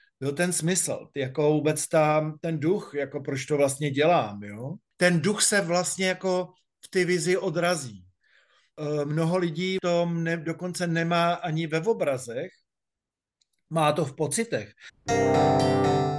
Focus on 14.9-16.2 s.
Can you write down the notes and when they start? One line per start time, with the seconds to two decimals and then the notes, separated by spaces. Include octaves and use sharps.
15.08 G2 C3 A#3
15.34 D3
15.60 G4
15.84 D3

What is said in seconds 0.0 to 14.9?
byl ten smysl, jako vůbec ta, ten duch, jako proč to vlastně dělám, jo. Ten duch se vlastně jako v ty vizi odrazí. E, mnoho lidí to ne, dokonce nemá ani ve obrazech, má to v pocitech.